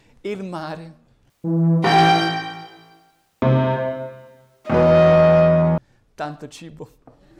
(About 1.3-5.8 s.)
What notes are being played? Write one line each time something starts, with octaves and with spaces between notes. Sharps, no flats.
E3
A1 E3 G5
C3
E2 F#3 B4 D#5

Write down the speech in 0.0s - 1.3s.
il mare,